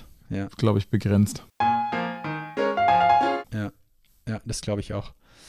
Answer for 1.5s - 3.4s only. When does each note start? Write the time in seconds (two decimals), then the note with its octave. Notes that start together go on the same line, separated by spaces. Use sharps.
1.60 A#2 G#5
1.92 F3 A#3
2.24 D#3
2.57 G#3 C#4 A#4 C#5
2.77 F5
2.88 F3 G#5
3.00 F5
3.09 G#5
3.21 C#4 F4 G#4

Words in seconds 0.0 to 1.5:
ja. glaube ich, begrenzt.